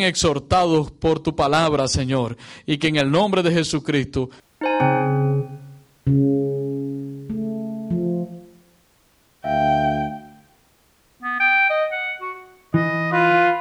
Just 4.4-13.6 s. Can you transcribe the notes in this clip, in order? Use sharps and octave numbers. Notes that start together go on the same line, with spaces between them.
D#4 C5 G#5
C#3 C4
C#3
A3
F3
D2 E5 F5 G5
B3
G5
D#5
F#5
F#4
E3 D#5
F4 B4